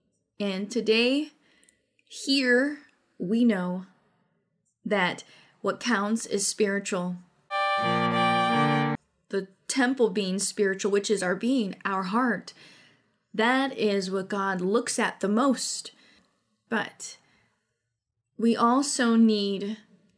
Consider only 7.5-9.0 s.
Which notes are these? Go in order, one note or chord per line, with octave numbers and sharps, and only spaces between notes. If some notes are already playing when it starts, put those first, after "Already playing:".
Already playing: D5 G5
A#2 F3 A#3
D5 G5
D3 A#3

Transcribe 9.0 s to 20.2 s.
the temple being spiritual, which is our being, our heart. That is what God looks at the most. But we also need